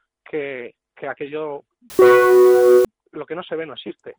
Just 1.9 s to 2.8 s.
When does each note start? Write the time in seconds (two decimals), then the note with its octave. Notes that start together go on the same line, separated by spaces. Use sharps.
1.99 F#4 B4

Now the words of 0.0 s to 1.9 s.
que, que aquello